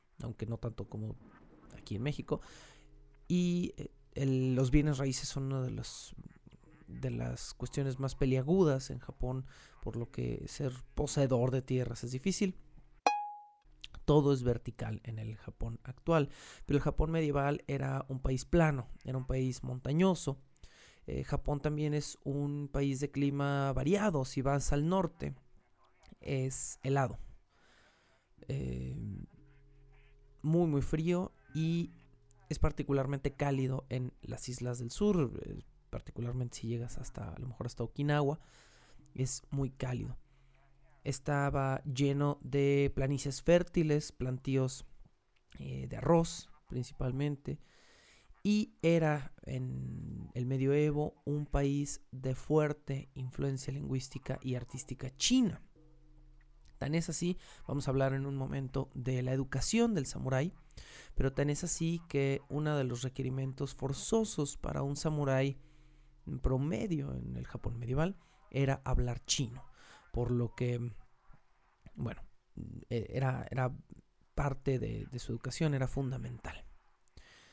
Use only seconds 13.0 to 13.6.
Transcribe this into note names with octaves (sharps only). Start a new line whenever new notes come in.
G#5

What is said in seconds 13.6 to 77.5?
Todo es vertical en el Japón actual, pero el Japón medieval era un país plano, era un país montañoso. Eh, Japón también es un país de clima variado. Si vas al norte, es helado. Eh, muy, muy frío y es particularmente cálido en las islas del sur, eh, particularmente si llegas hasta, a lo mejor hasta Okinawa, es muy cálido. Estaba lleno de planicies fértiles, plantíos eh, de arroz principalmente, y era en el medioevo un país de fuerte influencia lingüística y artística china. Tan es así, vamos a hablar en un momento de la educación del samurái, pero tan es así que uno de los requerimientos forzosos para un samurái promedio en el Japón medieval era hablar chino, por lo que, bueno, e, era, era parte de, su educación, era fundamental.